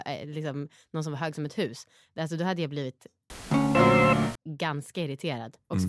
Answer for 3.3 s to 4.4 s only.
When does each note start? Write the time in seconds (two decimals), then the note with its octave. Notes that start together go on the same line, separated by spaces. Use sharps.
3.51 D2 C#4
3.75 A#1 A#2 F#3 C5 C6 E6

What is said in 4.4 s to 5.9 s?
ganska irriterad. Också Mm.